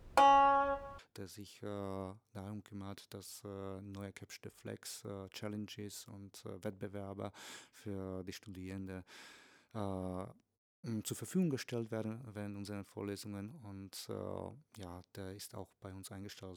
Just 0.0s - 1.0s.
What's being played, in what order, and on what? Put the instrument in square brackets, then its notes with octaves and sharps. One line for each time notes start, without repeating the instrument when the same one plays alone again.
[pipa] C#4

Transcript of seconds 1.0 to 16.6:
der sich äh, darum kümmert, dass äh, neue Capture the Flags äh, Challenges und äh, Wettbewerbe für die Studierenden äh, zur Verfügung gestellt werden während unseren Vorlesungen. Und äh, ja, der ist auch bei uns eingestellt.